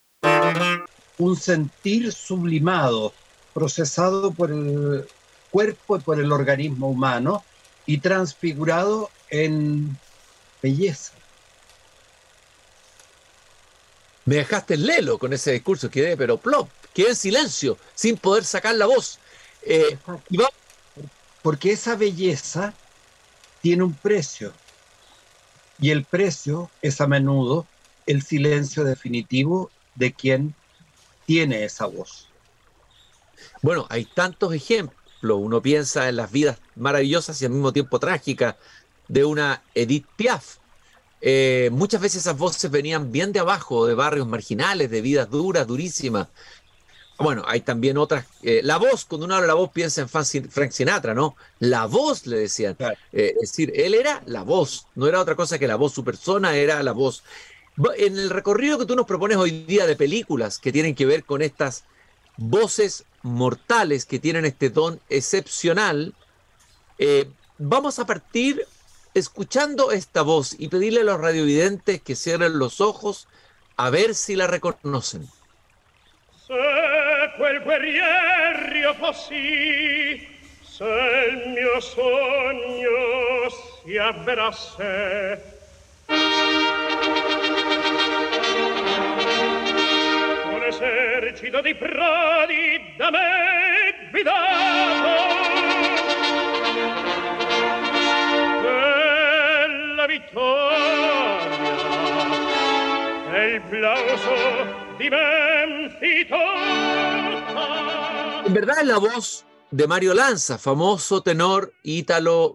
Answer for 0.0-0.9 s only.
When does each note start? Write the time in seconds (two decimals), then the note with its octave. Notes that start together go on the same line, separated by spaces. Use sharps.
0.24 D#3 F4 A4 D5
0.42 E3
0.55 E3
0.60 F3